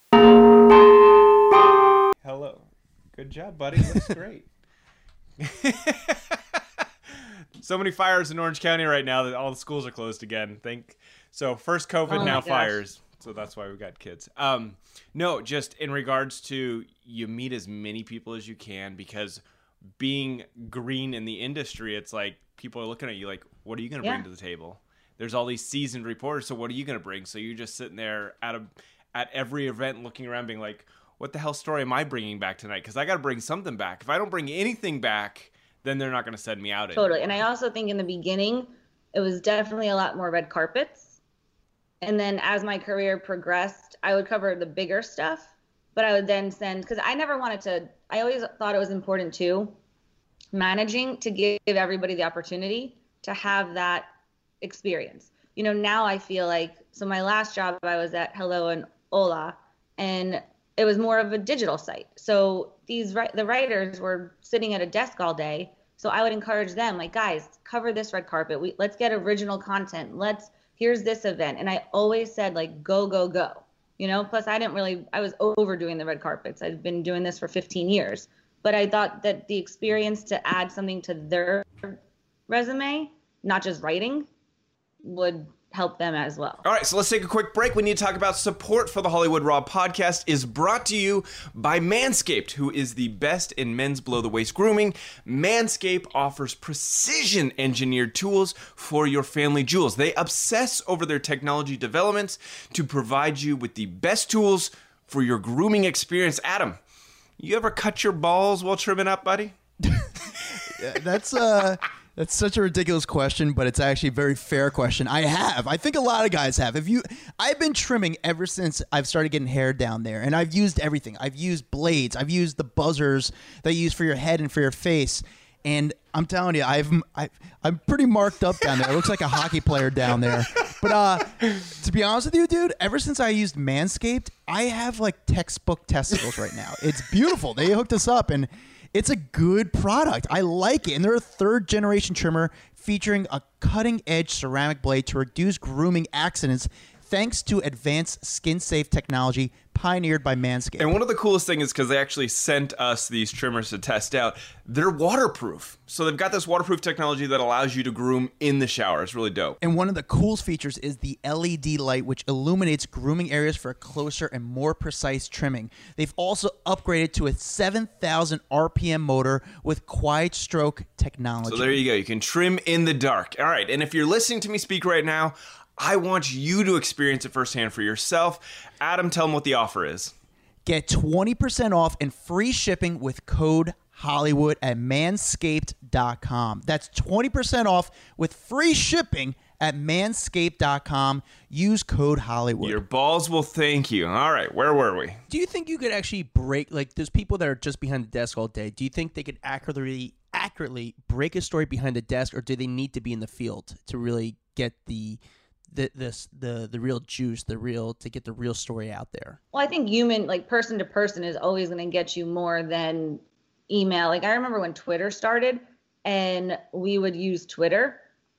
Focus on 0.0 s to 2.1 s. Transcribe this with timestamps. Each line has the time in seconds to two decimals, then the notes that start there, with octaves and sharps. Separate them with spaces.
0.13 A#3 G#4 A#5
0.70 G#4 A5 C6
1.51 G4 G5 C6 D#6